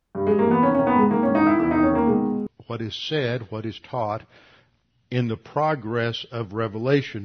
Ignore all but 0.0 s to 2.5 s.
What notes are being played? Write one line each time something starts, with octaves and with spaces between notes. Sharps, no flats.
G2
G2 G#3
A#3
E3 B3
D#3 C#4
D#3 C#4
B3
G#2 G#3
D#3 A#3
G#2 C#4
D#4
D#3 E4
E2 E4
D#3 D#4
C#4
D#3 A#3
B2 G#3